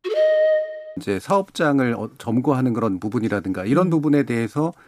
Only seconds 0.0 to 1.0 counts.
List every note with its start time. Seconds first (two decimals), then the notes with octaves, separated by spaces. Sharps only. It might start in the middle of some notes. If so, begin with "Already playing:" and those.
0.04 F#4
0.10 A4
0.15 D#5